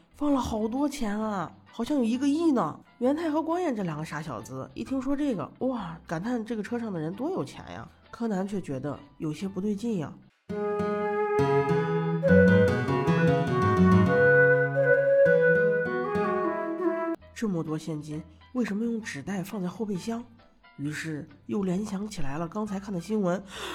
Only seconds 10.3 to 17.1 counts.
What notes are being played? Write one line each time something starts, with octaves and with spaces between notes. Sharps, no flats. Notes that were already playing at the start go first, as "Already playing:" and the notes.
G#3 G#4
G#3
C#3
E3
C#5
F#2 B4
G#2 B4
B2 G#4
G#4
C#3 F#4
E3 G#4
B4
C#3
B2 F#4
G#2
F#2
G#2
C#3 B4
C#5
B4
C#5
E3 B4
G#3
B3 F#4
G#4
G#3
F#4
E4
F#4
E4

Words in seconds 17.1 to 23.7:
这么多现金，为什么用纸袋放在后备箱？于是又联想起来了刚才看的新闻，